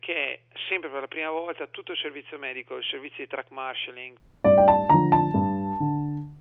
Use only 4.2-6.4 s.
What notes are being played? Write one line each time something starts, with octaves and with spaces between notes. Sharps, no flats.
G2 D5
G5
A5
D3 F3 A#5
A5
G2
D3